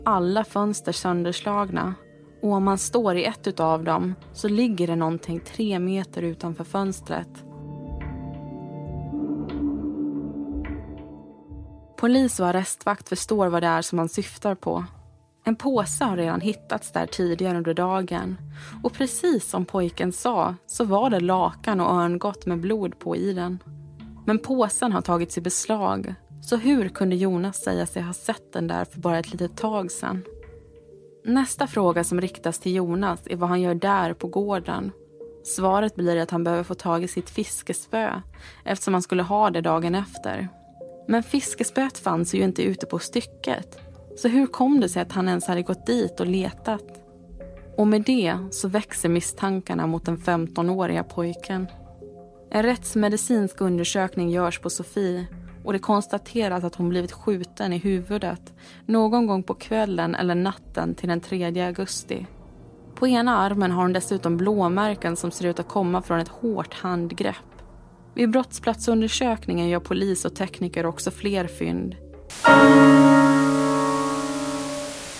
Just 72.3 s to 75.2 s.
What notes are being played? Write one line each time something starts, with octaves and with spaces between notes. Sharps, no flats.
D3 C#4 D#5 A#5 F6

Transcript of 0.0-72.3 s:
alla fönster sönderslagna och om man står i ett av dem så ligger det någonting tre meter utanför fönstret. Polis och arrestvakt förstår vad det är som han syftar på. En påse har redan hittats där tidigare under dagen och precis som pojken sa så var det lakan och örngott med blod på i den. Men påsen har tagits i beslag så hur kunde Jonas säga sig ha sett den där för bara ett litet tag sedan? Nästa fråga som riktas till Jonas är vad han gör där på gården. Svaret blir att han behöver få tag i sitt fiskespö eftersom han skulle ha det dagen efter. Men fiskespöet fanns ju inte ute på stycket. Så hur kom det sig att han ens hade gått dit och letat? Och med det så växer misstankarna mot den 15-åriga pojken. En rättsmedicinsk undersökning görs på Sofie och det konstateras att hon blivit skjuten i huvudet någon gång på kvällen eller natten till den 3 augusti. På ena armen har hon dessutom blåmärken som ser ut att komma från ett hårt handgrepp. Vid brottsplatsundersökningen gör polis och tekniker också fler fynd.